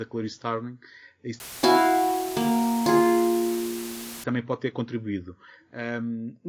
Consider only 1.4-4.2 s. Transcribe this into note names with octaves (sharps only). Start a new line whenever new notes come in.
E4 F#4 F5 G#5
A#3
F4 G#4